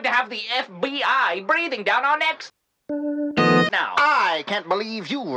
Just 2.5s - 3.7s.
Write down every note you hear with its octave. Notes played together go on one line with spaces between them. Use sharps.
D4
D#3 F3 A3 B3 D#5